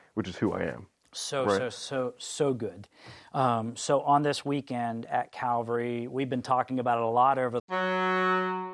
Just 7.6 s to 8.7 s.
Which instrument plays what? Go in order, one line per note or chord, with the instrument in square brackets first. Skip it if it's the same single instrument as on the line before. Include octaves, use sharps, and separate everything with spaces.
[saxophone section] F#3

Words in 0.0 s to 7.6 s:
which is who I am. So, Right. so, so, so good. Um, so, on this weekend at Calvary, we've been talking about it a lot over